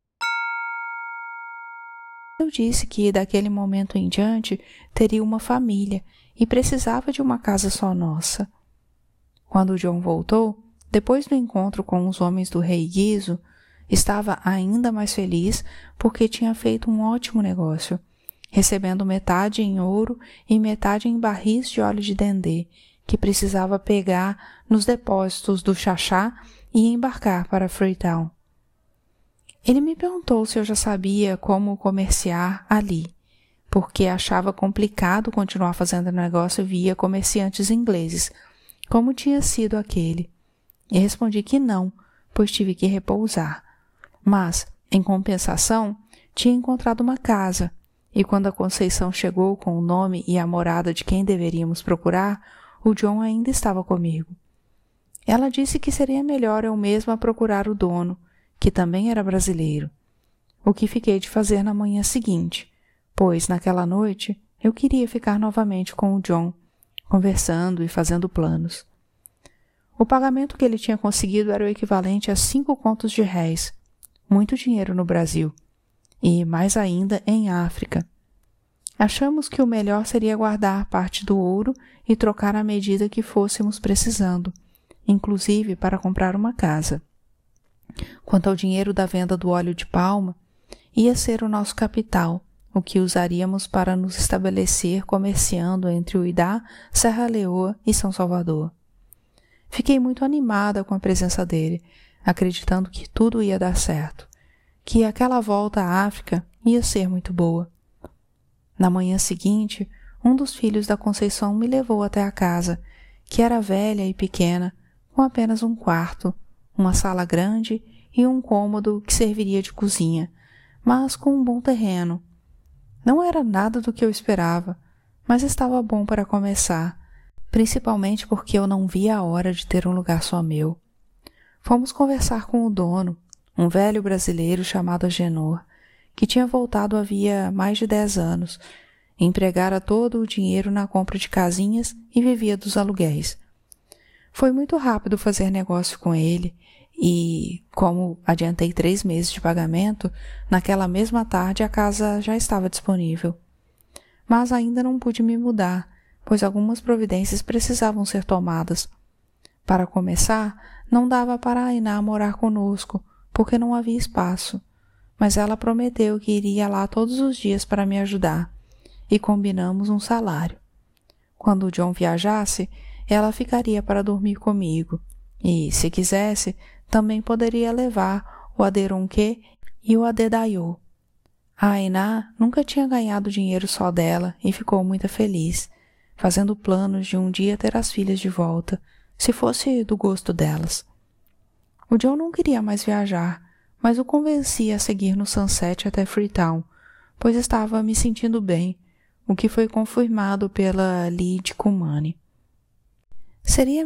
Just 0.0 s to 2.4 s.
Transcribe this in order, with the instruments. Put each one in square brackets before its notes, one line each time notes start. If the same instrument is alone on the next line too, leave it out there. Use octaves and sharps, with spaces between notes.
[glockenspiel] A#5 F6 C#7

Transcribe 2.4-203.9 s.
eu disse que daquele momento em diante teria uma família e precisava de uma casa só nossa. Quando John voltou, depois do encontro com os homens do rei Guizo, estava ainda mais feliz porque tinha feito um ótimo negócio, recebendo metade em ouro e metade em barris de óleo de dendê, que precisava pegar nos depósitos do Xaxá e embarcar para Freetown. Ele me perguntou se eu já sabia como comerciar ali porque achava complicado continuar fazendo negócio via comerciantes ingleses, como tinha sido aquele. E respondi que não, pois tive que repousar. Mas, em compensação, tinha encontrado uma casa, e quando a Conceição chegou com o nome e a morada de quem deveríamos procurar, o John ainda estava comigo. Ela disse que seria melhor eu mesma procurar o dono, que também era brasileiro. O que fiquei de fazer na manhã seguinte pois naquela noite eu queria ficar novamente com o John, conversando e fazendo planos. O pagamento que ele tinha conseguido era o equivalente a cinco contos de réis, muito dinheiro no Brasil, e mais ainda em África. Achamos que o melhor seria guardar parte do ouro e trocar à medida que fôssemos precisando, inclusive para comprar uma casa. Quanto ao dinheiro da venda do óleo de palma, ia ser o nosso capital, o que usaríamos para nos estabelecer comerciando entre o Idá, Serra Leoa e São Salvador. Fiquei muito animada com a presença dele, acreditando que tudo ia dar certo, que aquela volta à África ia ser muito boa. Na manhã seguinte, um dos filhos da Conceição me levou até a casa, que era velha e pequena, com apenas um quarto, uma sala grande e um cômodo que serviria de cozinha, mas com um bom terreno. Não era nada do que eu esperava, mas estava bom para começar, principalmente porque eu não via a hora de ter um lugar só meu. Fomos conversar com o dono, um velho brasileiro chamado Agenor, que tinha voltado havia mais de dez anos, empregara todo o dinheiro na compra de casinhas e vivia dos aluguéis. Foi muito rápido fazer negócio com ele e, como adiantei três meses de pagamento, naquela mesma tarde a casa já estava disponível. Mas ainda não pude me mudar, pois algumas providências precisavam ser tomadas. Para começar, não dava para a Iná morar conosco, porque não havia espaço, mas ela prometeu que iria lá todos os dias para me ajudar, e combinamos um salário. Quando o John viajasse, ela ficaria para dormir comigo, e, se quisesse, também poderia levar o Aderonque e o Adedayo. A Ainá nunca tinha ganhado dinheiro só dela e ficou muito feliz, fazendo planos de um dia ter as filhas de volta, se fosse do gosto delas. O John não queria mais viajar, mas o convenci a seguir no Sunset até Freetown, pois estava me sentindo bem, o que foi confirmado pela Lid Kumani. Seria